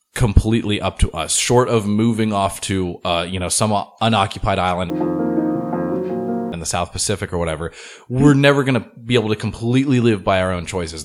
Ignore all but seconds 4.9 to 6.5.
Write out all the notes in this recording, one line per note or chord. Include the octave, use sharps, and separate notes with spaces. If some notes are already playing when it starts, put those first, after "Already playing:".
Already playing: F2 D#3
F2
A#3
D#4
D#3
F2
F#3
A#2
A#3